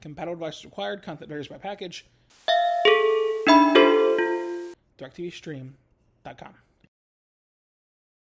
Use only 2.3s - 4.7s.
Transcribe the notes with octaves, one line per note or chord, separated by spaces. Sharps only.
E5 F5
G#4 A4
D4 D#4 E5 B5
F4 G4 A4 C5
F4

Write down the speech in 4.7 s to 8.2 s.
DirecTVStream.com.